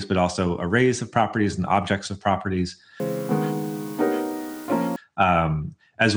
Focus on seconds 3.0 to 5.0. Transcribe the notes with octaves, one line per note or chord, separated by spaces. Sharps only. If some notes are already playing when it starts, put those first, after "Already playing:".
Already playing: C#3 E3 G#3 C4
D#3 G#3 B3
B3 D#4 G4 A#4 C#5
F3 A#3 C#4 F4